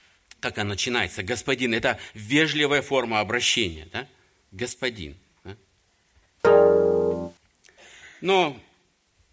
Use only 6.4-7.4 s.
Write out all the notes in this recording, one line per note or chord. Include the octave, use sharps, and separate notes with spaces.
F2 G3 D#4 G#4 A#4